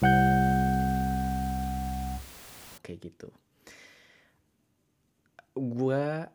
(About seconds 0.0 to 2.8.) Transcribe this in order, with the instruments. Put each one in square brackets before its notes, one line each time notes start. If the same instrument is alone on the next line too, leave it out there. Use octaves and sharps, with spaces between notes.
[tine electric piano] C2 F#5 G6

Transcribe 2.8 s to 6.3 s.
kayak gitu. Gua